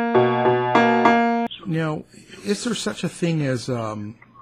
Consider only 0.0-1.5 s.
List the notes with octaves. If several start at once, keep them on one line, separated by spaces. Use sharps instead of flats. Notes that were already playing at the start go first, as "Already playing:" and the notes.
Already playing: A#3
B2
B2
A#3
A#3